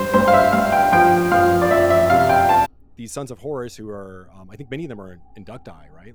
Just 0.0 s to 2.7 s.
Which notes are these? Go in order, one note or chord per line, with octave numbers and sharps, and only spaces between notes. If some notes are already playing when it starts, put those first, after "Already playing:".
Already playing: G2 C5
G2 C5
F5
E5
G2 F5
G5
F3 G5
F3 F5
D5
F3 E5
E5
C3 F5
G5
A5